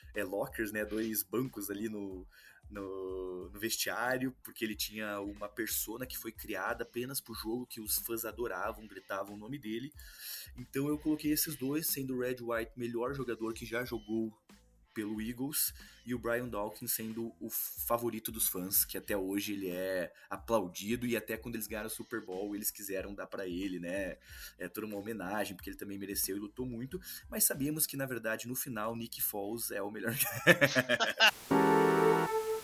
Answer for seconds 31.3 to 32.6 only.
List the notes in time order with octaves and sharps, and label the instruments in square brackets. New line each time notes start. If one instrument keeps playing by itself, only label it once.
[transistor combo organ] E3 F#4 A#4 [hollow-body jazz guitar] G#3 C#4 [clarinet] G4 [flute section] A4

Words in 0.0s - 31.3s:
é, lockers, né? Dois bancos ali no, no, no, vestiário, porque ele tinha uma persona que foi criada apenas pro jogo, que os fãs adoravam, gritavam o nome dele. Então eu coloquei esses dois, sendo o Red White melhor jogador que já jogou pelo Eagles e o Brian Dawkins sendo o favorito dos fãs, que até hoje ele é aplaudido e até quando eles ganharam o Super Bowl eles quiseram dar para ele, né? É toda uma homenagem porque ele também mereceu e lutou muito, mas sabíamos que na verdade no final Nick Foles é o melhor.